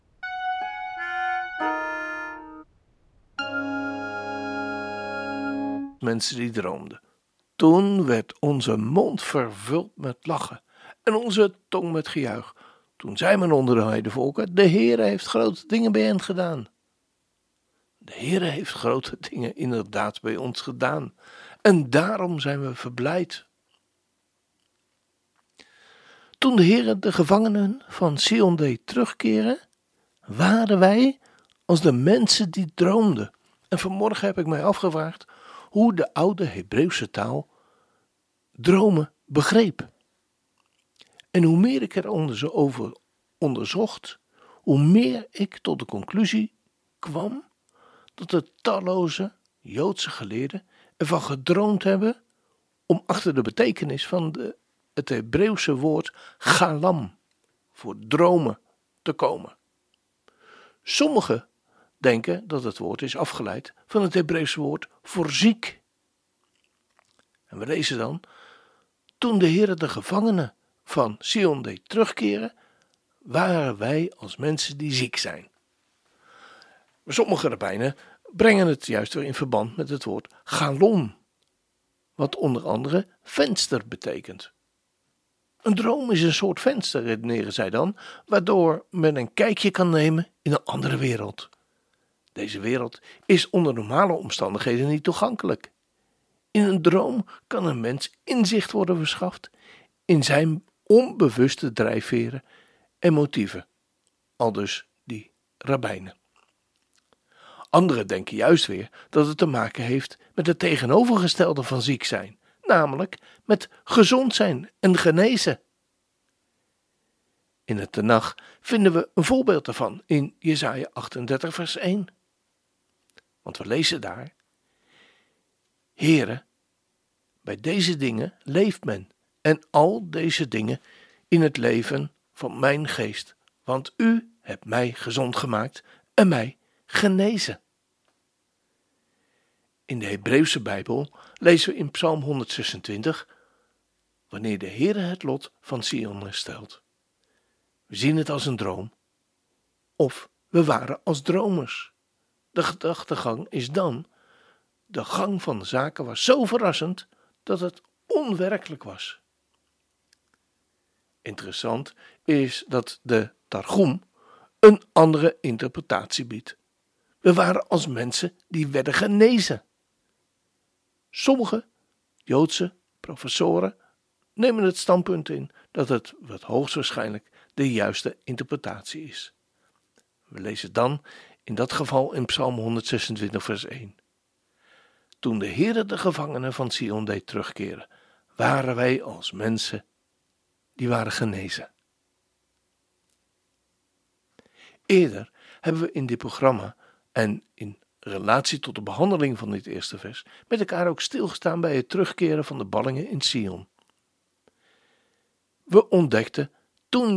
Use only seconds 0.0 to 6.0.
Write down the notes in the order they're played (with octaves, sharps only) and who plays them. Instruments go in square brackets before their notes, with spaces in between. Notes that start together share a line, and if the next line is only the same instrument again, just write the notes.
[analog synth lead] F#5
[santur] G#5
[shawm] F4
[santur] D#4 A4 A#4 [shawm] F4
[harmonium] G#2 G#3 [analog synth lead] C#4 [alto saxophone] G#5 [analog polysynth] F6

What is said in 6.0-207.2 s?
mensen die droomden. Toen werd onze mond vervuld met lachen en onze tong met gejuich. Toen zei men onder de heidevolken, de Heer heeft grote dingen bij hen gedaan. De Heer heeft grote dingen inderdaad bij ons gedaan. En daarom zijn we verblijd. Toen de Heer de gevangenen van Sion deed terugkeren, waren wij als de mensen die droomden. En vanmorgen heb ik mij afgevraagd hoe de oude Hebreeuwse taal dromen begreep. En hoe meer ik er over onderzocht, hoe meer ik tot de conclusie kwam dat de talloze Joodse geleerden ervan gedroomd hebben om achter de betekenis van de, het Hebreeuwse woord galam voor dromen te komen. Sommigen denken dat het woord is afgeleid van het Hebreeuwse woord voor ziek. En we lezen dan, toen de Heer de gevangenen van Sion deed terugkeren, waren wij als mensen die ziek zijn. Sommige rabbijnen brengen het juist weer in verband met het woord galon, wat onder andere venster betekent. Een droom is een soort venster, redeneren zij dan, waardoor men een kijkje kan nemen in een andere wereld. Deze wereld is onder normale omstandigheden niet toegankelijk. In een droom kan een mens inzicht worden verschaft in zijn onbewuste drijfveren en motieven, aldus die rabbijnen. Anderen denken juist weer dat het te maken heeft met het tegenovergestelde van ziek zijn, namelijk met gezond zijn en genezen. In het Tenach vinden we een voorbeeld daarvan in Jesaja 38 vers 1. Want we lezen daar: Here, bij deze dingen leeft men en al deze dingen in het leven van mijn geest, want u hebt mij gezond gemaakt en mij genezen. In de Hebreeuwse Bijbel lezen we in Psalm 126 wanneer de Heere het lot van Sion herstelt. We zien het als een droom, of we waren als dromers. De gedachtegang is dan: de gang van de zaken was zo verrassend dat het onwerkelijk was. Interessant is dat de Targum een andere interpretatie biedt. We waren als mensen die werden genezen. Sommige Joodse professoren nemen het standpunt in dat het wat hoogstwaarschijnlijk de juiste interpretatie is. We lezen dan in dat geval in Psalm 126, vers 1. Toen de Heere de gevangenen van Sion deed terugkeren, waren wij als mensen die waren genezen. Eerder hebben we in dit programma en in relatie tot de behandeling van dit eerste vers met elkaar ook stilgestaan bij het terugkeren van de ballingen in Sion. We ontdekten toen